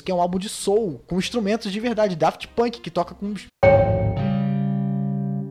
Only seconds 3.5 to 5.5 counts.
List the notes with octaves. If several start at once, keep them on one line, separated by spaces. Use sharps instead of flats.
D1 G#1 F2 C#5 G5
C#3 G3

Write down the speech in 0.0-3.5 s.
que é um álbum de soul, com instrumentos de verdade. Daft Punk, que toca com.